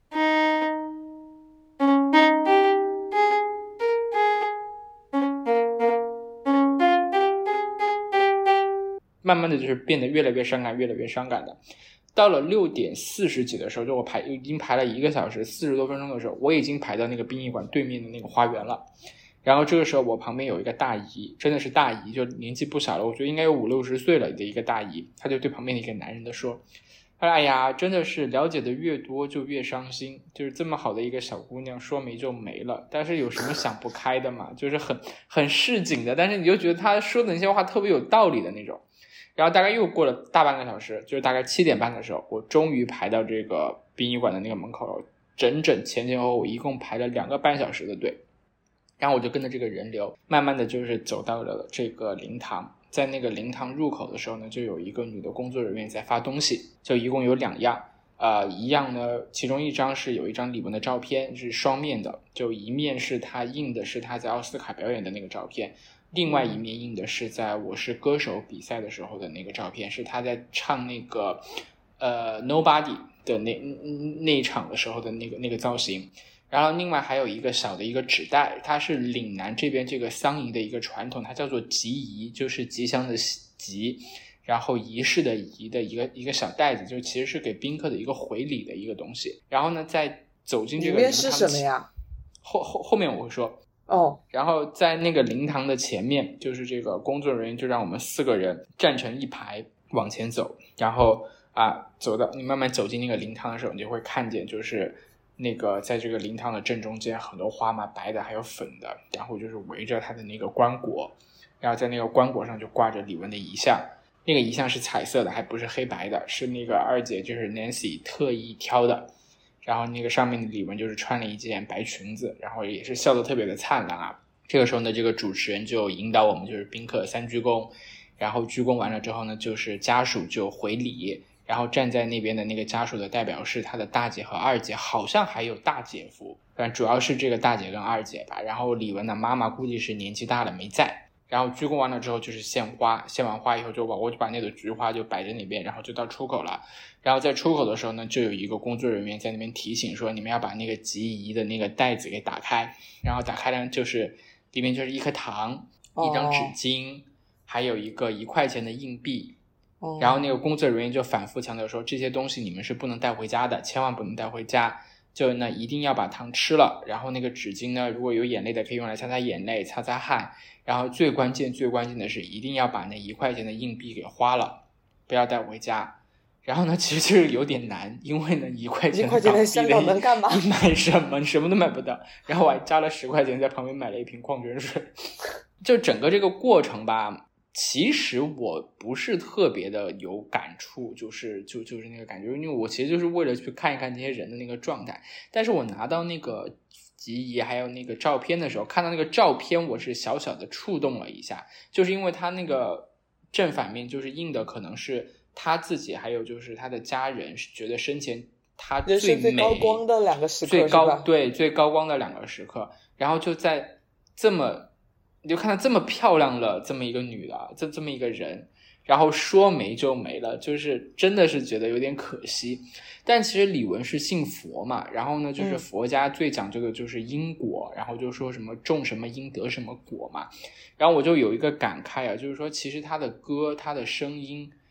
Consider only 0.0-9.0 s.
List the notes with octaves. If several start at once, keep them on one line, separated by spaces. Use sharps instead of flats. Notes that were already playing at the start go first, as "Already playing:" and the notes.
D#4
C#4
D#4
G4
G#4
A#4
G#4
C#4
A#3
A#3
C#4
F4
G4
G#4
G#4
G4
G4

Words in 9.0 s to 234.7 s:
慢慢的就是变得越来越伤感，越来越伤感的。到了六点四十几的时候，就我排已经排了一个小时四十多分钟的时候，我已经排到那个殡仪馆对面的那个花园了。然后这个时候，我旁边有一个大姨，真的是大姨，就年纪不小了，我觉得应该有五六十岁了的一个大姨，她就对旁边的一个男人的说：“她说哎呀，真的是了解的越多就越伤心，就是这么好的一个小姑娘，说没就没了。但是有什么想不开的嘛？就是很很市井的，但是你就觉得她说的那些话特别有道理的那种。”然后大概又过了大半个小时，就是大概七点半的时候，我终于排到这个殡仪馆的那个门口。整整前前后后一共排了两个半小时的队。然后我就跟着这个人流，慢慢的就是走到了这个灵堂。在那个灵堂入口的时候呢，就有一个女的工作人员在发东西，就一共有两样。呃，一样呢，其中一张是有一张李玟的照片，是双面的，就一面是她印的是她在奥斯卡表演的那个照片，另外一面印的是在我是歌手比赛的时候的那个照片，是她在唱那个 呃 Nobody 的那 那一场的时候的那个那个造型。然后另外还有一个小的一个纸袋，它是岭南这边这个丧仪的一个传统，它叫做吉仪，就是吉祥的吉，然后仪式的仪的一个一个小袋子，就其实是给宾客的一个回礼的一个东西。然后呢，在走进这个里面是什么呀？后后后面我会说。哦，然后在那个灵堂的前面，就是这个工作人员就让我们四个人站成一排往前走，然后啊，走到你慢慢走进那个灵堂的时候，你就会看见就是那个在这个灵堂的正中间很多花嘛，白的还有粉的，然后就是围着他的那个棺椁，然后在那个棺椁上就挂着李玟的遗像，那个遗像是彩色的，还不是黑白的，是那个二姐就是 Nancy 特意挑的。然后那个上面的李玟就是穿了一件白裙子，然后也是笑得特别的灿烂啊。这个时候呢，这个主持人就引导我们就是宾客三鞠躬，然后鞠躬完了之后呢，就是家属就回礼，然后站在那边的那个家属的代表是他的大姐和二姐，好像还有大姐夫，但主要是这个大姐跟二姐吧。然后李玟的妈妈估计是年纪大了没在。然后鞠躬完了之后就是献花，献完花以后就把我就把那朵菊花就摆在那边，然后就到出口了。然后在出口的时候呢，就有一个工作人员在那边提醒说，你们要把那个吉仪的那个袋子给打开。然后打开呢，就是里面就是一颗糖、一张纸巾，还有一个一块钱的硬币。然后那个工作人员就反复强调说，这些东西你们是不能带回家的，千万不能带回家。就那一定要把糖吃了，然后那个纸巾呢，如果有眼泪的可以用来擦擦眼泪、擦擦汗。然后最关键、最关键的是，一定要把那一块钱的硬币给花了，不要带回家。然后呢，其实就是有点难，因为呢，一块钱一块钱的香港能干嘛？买什么？你什么都买不到。然后我还加了十块钱在旁边买了一瓶矿泉水。就整个这个过程吧。其实我不是特别的有感触，就是就就是那个感觉，因为我其实就是为了去看一看这些人的那个状态。但是我拿到那个吉仪还有那个照片的时候，看到那个照片，我是小小的触动了一下，就是因为他那个正反面就是印的可能是他自己，还有就是他的家人，是觉得生前他最美、最高光的两个时刻，最高对最高光的两个时刻，然后就在这么。你就看到这么漂亮了这么一个女的，这这么一个人，然后说没就没了，就是真的是觉得有点可惜。但其实李玟是信佛嘛，然后呢，就是佛家最讲究的就是因果，然后就说什么种什么因得什么果嘛。然后我就有一个感慨啊，就是说其实他的歌，他的声音，